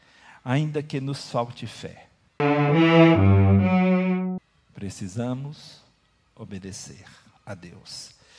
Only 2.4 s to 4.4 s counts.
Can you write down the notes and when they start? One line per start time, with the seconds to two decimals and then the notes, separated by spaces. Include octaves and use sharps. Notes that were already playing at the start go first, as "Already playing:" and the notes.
Already playing: D3
2.74 E3
3.19 G2
3.64 F#3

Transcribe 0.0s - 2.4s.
Ainda que nos falte fé,